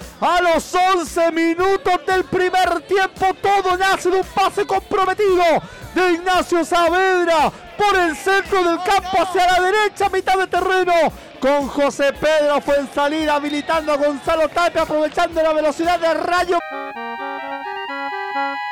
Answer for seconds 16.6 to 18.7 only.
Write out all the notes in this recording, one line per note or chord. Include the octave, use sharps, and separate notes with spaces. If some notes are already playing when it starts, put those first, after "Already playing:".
Already playing: D#5 G5
C#4 G4
G#5
A#3 G5 A#5
C#4 G4
C#4 E5
G5
G4 G#5
A#5
C#4 G#5 B5
G4
C#4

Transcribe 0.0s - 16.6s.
A los 11 minutos del primer tiempo, todo nace de un pase comprometido de Ignacio Saavedra por el centro del campo hacia la derecha, mitad de terreno. Con José Pedro fue en salida, habilitando a Gonzalo Tapia, aprovechando la velocidad de Rayo